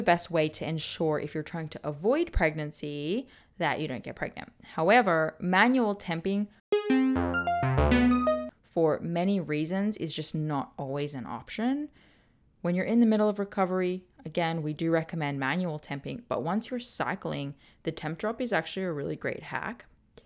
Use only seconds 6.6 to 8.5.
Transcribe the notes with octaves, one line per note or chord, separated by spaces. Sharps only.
G#4
C4
F2
F6
F5
C3
D2
B3
D#6
D#5